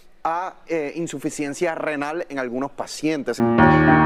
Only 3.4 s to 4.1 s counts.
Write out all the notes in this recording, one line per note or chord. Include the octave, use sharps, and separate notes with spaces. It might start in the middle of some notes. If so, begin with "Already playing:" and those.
Already playing: A#2
D#2
D#3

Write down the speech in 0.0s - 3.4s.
a eh, insuficiencia renal en algunos pacientes.